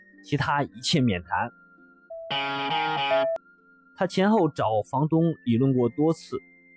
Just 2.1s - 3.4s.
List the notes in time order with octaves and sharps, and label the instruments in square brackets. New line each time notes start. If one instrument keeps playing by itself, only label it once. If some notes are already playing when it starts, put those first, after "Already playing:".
Already playing: [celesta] E5
[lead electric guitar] C#3
[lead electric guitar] D#3 [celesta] G#5
[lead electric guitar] C#3
[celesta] E5